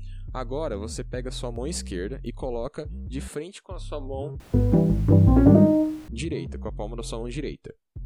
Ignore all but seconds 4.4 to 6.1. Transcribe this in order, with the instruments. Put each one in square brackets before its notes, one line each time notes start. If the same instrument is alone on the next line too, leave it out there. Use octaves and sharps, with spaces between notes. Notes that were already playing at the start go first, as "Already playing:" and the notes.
[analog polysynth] G#1 [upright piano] B3
[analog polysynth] G2 E3 G3
G#1
G2 E3 G3
[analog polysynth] A#1 [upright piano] C4
[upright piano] C#4
[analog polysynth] G#2 D#3 G3 [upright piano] D4
[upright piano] D#4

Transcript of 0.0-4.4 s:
Agora, você pega a sua mão esquerda e coloca de frente com a sua mão